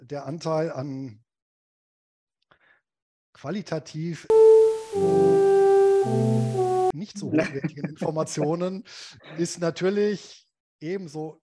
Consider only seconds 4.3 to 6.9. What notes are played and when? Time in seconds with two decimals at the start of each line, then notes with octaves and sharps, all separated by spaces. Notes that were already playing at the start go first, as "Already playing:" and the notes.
Already playing: A4
4.95 F#2 C#3 E3 G4
6.03 B2 A3
6.57 F#4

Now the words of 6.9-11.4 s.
nicht so hochwertigen Informationen ist natürlich ebenso